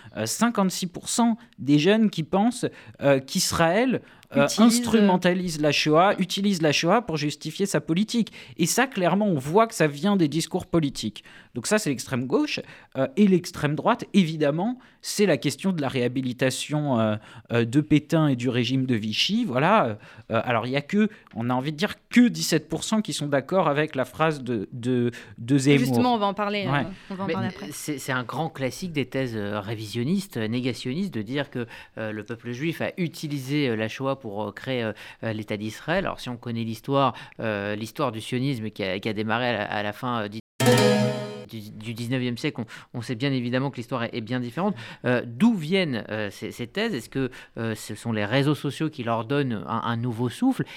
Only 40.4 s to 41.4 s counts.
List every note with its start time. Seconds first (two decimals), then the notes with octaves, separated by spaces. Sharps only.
40.60 C3
40.66 B3
40.72 C3
40.78 G#3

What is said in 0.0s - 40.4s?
56% des jeunes qui pensent qu'Israël euh, instrumentalise la Shoah, utilise la Shoah pour justifier sa politique. Et ça, clairement, on voit que ça vient des discours politiques. Donc ça, c'est l'extrême gauche. Euh, et l'extrême droite, évidemment, c'est la question de la réhabilitation euh, de Pétain et du régime de Vichy. Voilà. alors, il n'y a que, on a envie de dire, que 17% qui sont d'accord avec la phrase de, de, de Zemmour. Justement, on va en parler, on va en parler après. C'est un grand classique des thèses révisionnistes, négationnistes, de dire que le peuple juif a utilisé la Shoah pour euh, créer euh, euh, l'État d'Israël. Alors si on connaît l'histoire, l'histoire du sionisme qui a, démarré à la, fin du,